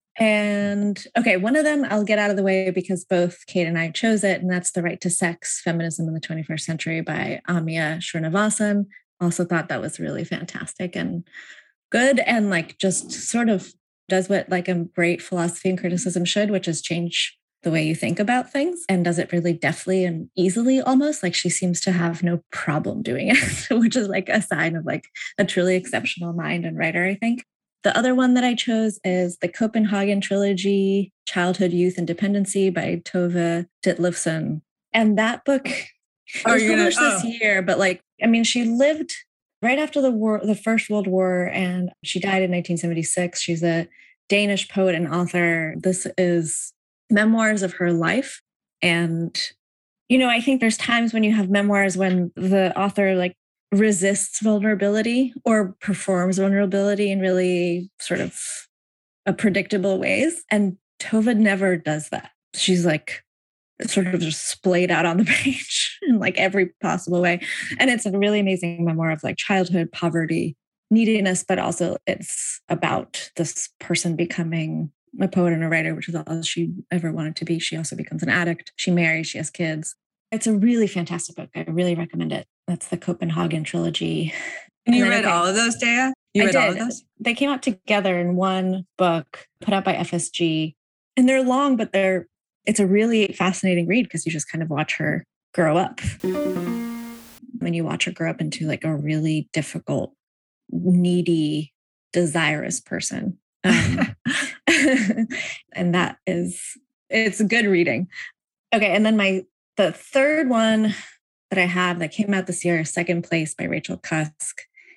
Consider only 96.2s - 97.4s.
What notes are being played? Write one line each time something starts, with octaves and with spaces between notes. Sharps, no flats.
F#3
D4
F#3
F3
A#3